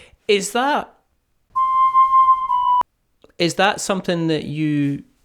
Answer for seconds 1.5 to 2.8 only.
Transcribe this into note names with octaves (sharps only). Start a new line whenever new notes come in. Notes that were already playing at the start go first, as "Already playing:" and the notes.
C6
B5